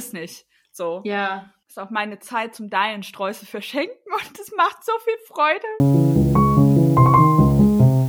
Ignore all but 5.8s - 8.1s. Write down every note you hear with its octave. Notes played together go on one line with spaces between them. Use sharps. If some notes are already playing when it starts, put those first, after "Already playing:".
Already playing: C#3
E3
C#2
G#3 C#6
C#3
E3
C3 C6
C#6
D#3 C6
C#2
G#3
C3